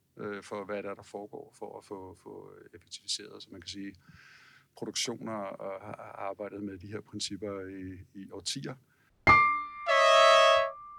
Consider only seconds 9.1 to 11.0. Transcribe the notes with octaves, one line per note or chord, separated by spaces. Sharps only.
D6 C7
C#5 D#5 E5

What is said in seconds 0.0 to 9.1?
øh, for, hvad der er, der foregår, for at få, få effektiviseret, så man kan sige, produktioner og har arbejdet med de her principper i, i årtier.